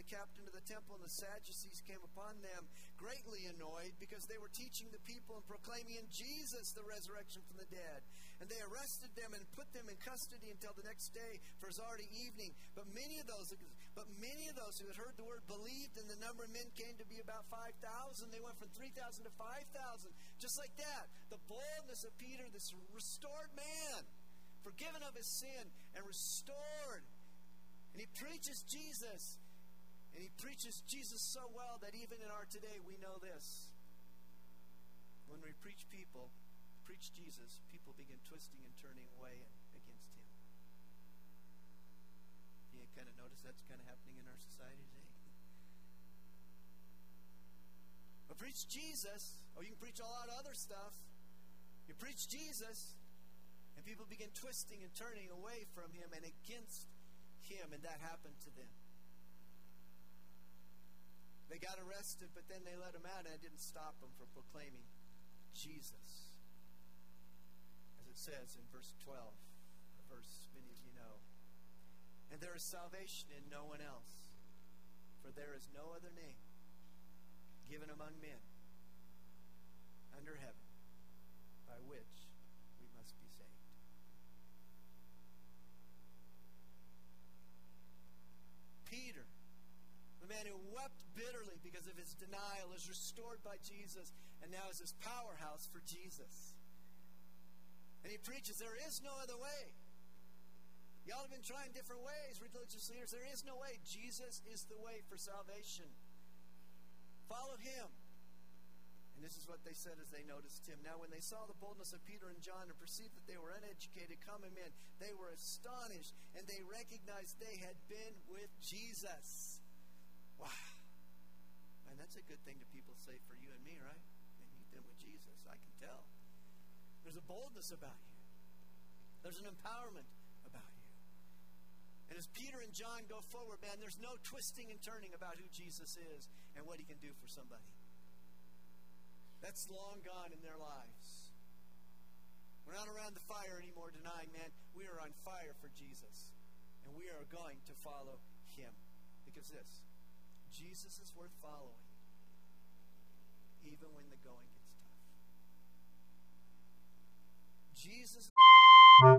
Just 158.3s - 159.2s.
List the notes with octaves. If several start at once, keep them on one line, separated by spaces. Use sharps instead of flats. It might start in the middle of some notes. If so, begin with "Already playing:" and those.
C6
C3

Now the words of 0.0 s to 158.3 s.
the captain of the temple, and the Sadducees came upon them, greatly annoyed, because they were teaching the people and proclaiming in Jesus the resurrection from the dead. And they arrested them and put them in custody until the next day, for it was already evening. But many of those, but many of those who had heard the word believed, and the number of men came to be about 5,000. They went from 3,000 to 5,000. Just like that. The boldness of Peter, this restored man forgiven of his sin, and restored. And he preaches Jesus. And he preaches Jesus so well that even in our today, we know this. When we preach people, preach Jesus, people begin twisting and turning away against him. You kind of notice that's kind of happening in our society today. But preach Jesus, or you can preach a lot of other stuff. You preach Jesus, and people begin twisting and turning away from him and against him, and that happened to them. They got arrested, but then they let him out, and it didn't stop them from proclaiming Jesus. As it says in verse 12, a verse many of you know. And there is salvation in no one else. For there is no other name given among men under heaven by which we must be saved. Peter, the man who wept bitterly because of his denial, is restored by Jesus and now is his powerhouse for Jesus. And he preaches, There is no other way. Y'all have been trying different ways, religious leaders. There is no way. Jesus is the way for salvation. Follow him. And this is what they said as they noticed him. Now, when they saw the boldness of Peter and John and perceived that they were uneducated common men, they were astonished and they recognized they had been with Jesus. Wow. Man, that's a good thing to people say for you and me, right? Man, you've been with Jesus. I can tell. There's a boldness about you, there's an empowerment about you. And as Peter and John go forward, man, there's no twisting and turning about who Jesus is and what he can do for somebody. That's long gone in their lives. We're not around the fire anymore denying, man, we are on fire for Jesus. And we are going to follow him. Because this, Jesus is worth following, even when the going gets tough. Jesus